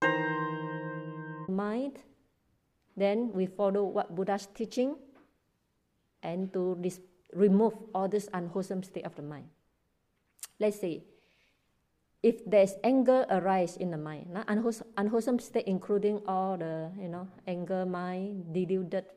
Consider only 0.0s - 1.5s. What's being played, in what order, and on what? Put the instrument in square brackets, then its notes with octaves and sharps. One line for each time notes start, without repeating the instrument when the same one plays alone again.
[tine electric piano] D#3 E3 [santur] C5 A#5